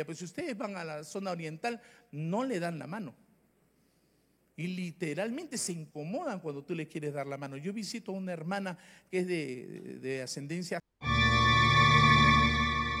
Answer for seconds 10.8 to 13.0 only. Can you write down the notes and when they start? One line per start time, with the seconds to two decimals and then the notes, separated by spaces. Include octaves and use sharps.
11.04 D2 A#2 C#6 D6 A6 B6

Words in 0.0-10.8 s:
pues si ustedes van a la zona oriental, no le dan la mano. Y literalmente se incomodan cuando tú le quieres dar la mano. Yo visito a una hermana que es de, de ascendencia